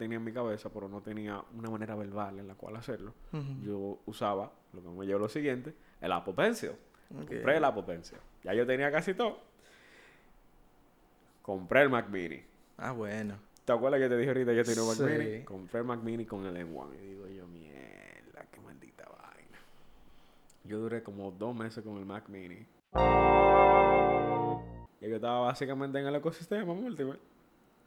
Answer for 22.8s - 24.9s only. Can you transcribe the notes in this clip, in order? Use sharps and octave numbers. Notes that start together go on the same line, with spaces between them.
A#1 A#2 D3 G3 C5 F#5 A#5 D6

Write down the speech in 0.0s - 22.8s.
tenía en mi cabeza, pero no tenía una manera verbal en la cual hacerlo. Yo usaba, lo que me llevó lo siguiente, el Apple Pencil. Compré el Apple Pencil. Ya yo tenía casi todo. Compré el Mac Mini. Ah, bueno. ¿Te acuerdas que te dije ahorita que tenía un Mac Sí. Mini? Compré el Mac Mini con el M1. Y digo yo, mierda, qué maldita vaina. Yo duré como dos meses con el Mac Mini.